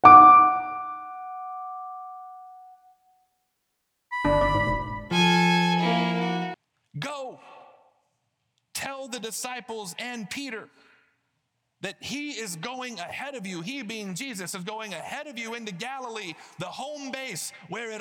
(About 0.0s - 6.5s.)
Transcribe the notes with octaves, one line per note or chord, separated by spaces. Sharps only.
F#5 D6
B5
G1 D4
G1 D5
G#2
E1
F3 A4 G#5
A#3 E4
F#4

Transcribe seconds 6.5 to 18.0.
Go, tell the disciples and Peter that he is going ahead of you. He, being Jesus, is going ahead of you into Galilee, the home base where it